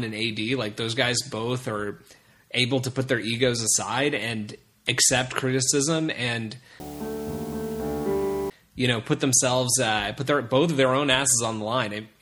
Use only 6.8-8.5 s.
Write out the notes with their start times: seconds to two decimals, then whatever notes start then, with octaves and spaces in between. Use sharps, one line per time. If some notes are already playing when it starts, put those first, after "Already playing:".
Already playing: D2 F#3
7.00 A3
7.27 D#2
7.52 A3
7.79 D2
8.05 G3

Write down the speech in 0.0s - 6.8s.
and AD. Like those guys both are able to put their egos aside and accept criticism and